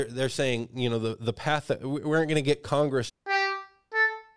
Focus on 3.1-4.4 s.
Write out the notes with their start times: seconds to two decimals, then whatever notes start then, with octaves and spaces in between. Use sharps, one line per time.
3.28 G4
3.94 A4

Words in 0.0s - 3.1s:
they're saying you know the the path that we aren't going to get Congress